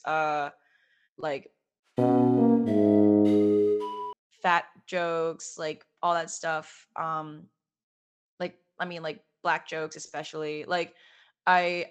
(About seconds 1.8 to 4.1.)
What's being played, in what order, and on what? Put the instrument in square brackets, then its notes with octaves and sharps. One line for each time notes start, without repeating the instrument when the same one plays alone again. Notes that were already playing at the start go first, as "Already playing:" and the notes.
[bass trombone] B2 [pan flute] C#4
[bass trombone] A#3
[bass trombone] G#2 [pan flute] E5
[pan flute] G#4
B5